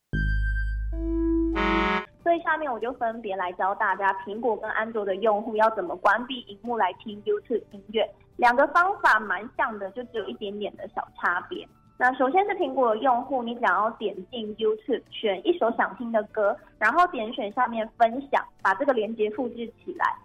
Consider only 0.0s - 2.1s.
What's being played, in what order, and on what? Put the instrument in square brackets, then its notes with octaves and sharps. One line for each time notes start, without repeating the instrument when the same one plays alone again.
[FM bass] G#1 [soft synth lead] G6
[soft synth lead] E4
[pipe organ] F#3 G#3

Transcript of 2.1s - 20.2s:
所以下面我就分别来教大家，苹果跟安卓的用户要怎么关闭荧幕来听 YouTube 音乐。两个方法蛮像的，就只有一点点的小差别。那首先是苹果用户，你只要点进 YouTube，选一首想听的歌，然后点选下面分享，把这个链接复制起来。